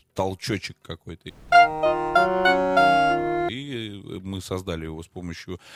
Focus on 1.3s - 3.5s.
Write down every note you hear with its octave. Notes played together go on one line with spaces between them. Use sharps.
D#3 F5
F4 D#5
F#3 F5
C#4 F#5
D#3 F5
F4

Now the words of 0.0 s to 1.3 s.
толчочек какой-то.